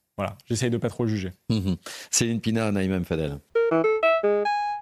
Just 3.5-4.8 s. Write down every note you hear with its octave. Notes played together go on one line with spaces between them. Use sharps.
A#4
E3
A4
E5
G#3
G#5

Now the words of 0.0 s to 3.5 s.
voilà, j'essaye de pas trop juger. Mmh Céline Pina, Naïm Fadel.